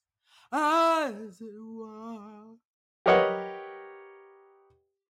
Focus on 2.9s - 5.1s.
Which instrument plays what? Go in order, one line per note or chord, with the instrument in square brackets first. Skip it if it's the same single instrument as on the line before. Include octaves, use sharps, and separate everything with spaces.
[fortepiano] G4 A#4 B4 C#5 D#5 F#5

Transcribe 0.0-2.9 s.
as it was.